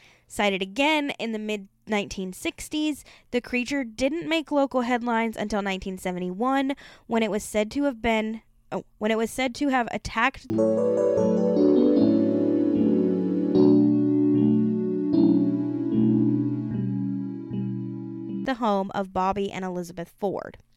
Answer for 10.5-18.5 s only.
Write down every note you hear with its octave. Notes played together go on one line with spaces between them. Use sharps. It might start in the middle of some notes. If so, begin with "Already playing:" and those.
Already playing: A2 F#3 A3 E4 G4
A4 C#5
B4 D5
B4 D5
A2 F#3 A3 A4 C#5
G4 B4
D4 F#4
B3 D4
A2 F#3 A3 C#4 E4
A2 F#3 A3
B2 F#3 A3 D4 F#4
B2 F#3 A3
B2 F#3 A3 C#4 E4
B2 F#3 A3
B2 G3
B2 G3
G3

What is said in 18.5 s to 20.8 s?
the home of Bobby and Elizabeth Ford.